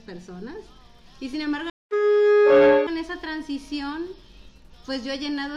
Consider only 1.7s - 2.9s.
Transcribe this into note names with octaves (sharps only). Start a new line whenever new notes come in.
G#4
D4 C#5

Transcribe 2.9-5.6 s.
en esa transición, pues yo he llenado